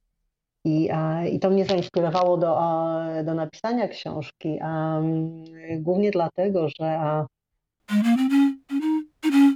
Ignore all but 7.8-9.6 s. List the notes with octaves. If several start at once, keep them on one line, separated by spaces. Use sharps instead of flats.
G#3
A#3
C4
C#4
C#4
D#4
D#4
C#4